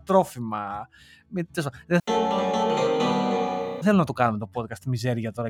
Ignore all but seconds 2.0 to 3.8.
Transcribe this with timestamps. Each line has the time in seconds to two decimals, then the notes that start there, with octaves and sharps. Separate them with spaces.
2.08 F#2 A3
2.31 G3
2.39 F#2
2.54 A3
2.70 D#3
2.77 C3 C4
3.00 B2 G3 B3
3.31 F#2